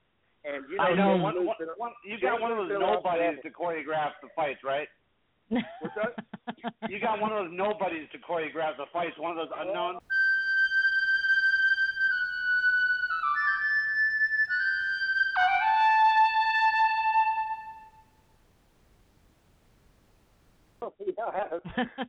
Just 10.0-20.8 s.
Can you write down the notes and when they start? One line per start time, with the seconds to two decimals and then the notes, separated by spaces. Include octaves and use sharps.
10.10 G6
11.98 G6
12.10 F#6
13.00 F#6
13.10 E6
13.23 D6
13.35 A6
13.48 G6
13.60 A6
14.49 F#6
14.60 G6
15.36 F#5
15.48 G5
15.61 A5